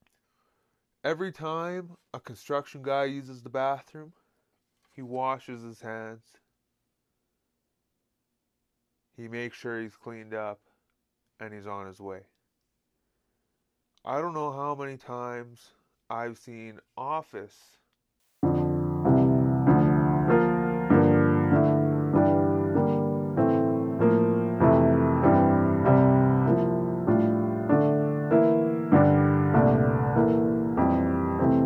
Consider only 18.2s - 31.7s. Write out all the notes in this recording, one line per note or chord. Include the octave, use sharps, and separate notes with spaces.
F2 D3 F3
C2 C3 E3 G3
D2 D3 F3
F3 A#3 F4 A#4
G2 D3 F3 A#3
D3 A3 E4
G2 E3 G3 D4 G4
D3 G3 A#3
A2 E3 A3 C4
A2 F3 A#3
F2 C3 E3 A3
G2 E3 G3 C4
C2 C3 G3 C4
F3 A#3 E4
A2 G3 D4 F4
D3 A3 D4
E3 A#3 E4
G2 D3 G3 D4
C2 A#2 A3 D4
E3 A#3 E4 A4
F2 E3 G3 C4 G4
C3 E3 A3 C4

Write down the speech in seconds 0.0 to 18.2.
Every time a construction guy uses the bathroom, he washes his hands. He makes sure he's cleaned up and he's on his way. I don't know how many times I've seen office